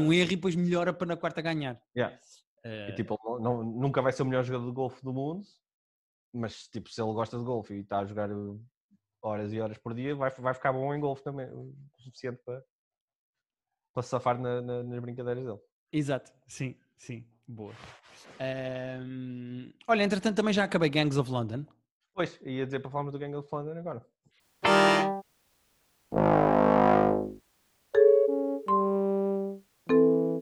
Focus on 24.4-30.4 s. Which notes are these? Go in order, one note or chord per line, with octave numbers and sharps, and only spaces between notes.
D#3 G3 E4 F4 A4 A#4 D5
G#1
G#4 A4 C#5
C#4
G3 C6
E3 C4 A4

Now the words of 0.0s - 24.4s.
vezes um erro e depois melhora para na quarta ganhar. Yeah. Uh... E, tipo, não, nunca vai ser o melhor jogador de golfe do mundo, mas tipo, se ele gosta de golfe e está a jogar horas e horas por dia, vai, vai ficar bom em golfe também, o suficiente para, para se safar na, na, nas brincadeiras dele. Exato, sim, sim, boa. Um... Olha, entretanto também já acabei Gangs of London. Pois, ia dizer para falarmos do Gangs of London agora.